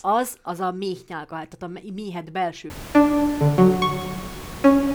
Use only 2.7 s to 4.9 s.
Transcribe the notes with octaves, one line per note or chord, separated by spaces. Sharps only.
D4
D3
F#3
C#6
C#4